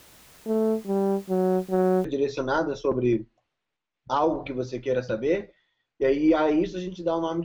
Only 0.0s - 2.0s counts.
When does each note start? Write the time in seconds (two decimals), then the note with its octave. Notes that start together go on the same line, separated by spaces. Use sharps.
0.46 A3
0.87 G3
1.29 F#3
1.70 F#3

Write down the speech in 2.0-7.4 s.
direcionada sobre algo que você queira saber, e aí a isso a gente dá o nome